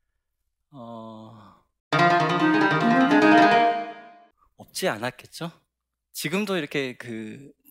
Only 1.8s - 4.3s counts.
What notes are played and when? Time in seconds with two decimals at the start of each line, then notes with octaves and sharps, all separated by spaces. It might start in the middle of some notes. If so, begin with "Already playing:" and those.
1.92 D#3
1.99 F3
2.10 F3
2.20 D#3
2.29 F3
2.39 F3 D#4
2.54 G#3
2.61 G3
2.71 D#3
2.80 F3 A#3
2.90 F3
2.95 C4
3.00 F3
3.08 G#3 D4
3.21 G#3 D#4
3.31 A#3
3.37 G3
3.42 G#3
3.51 A#3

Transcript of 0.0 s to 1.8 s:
어,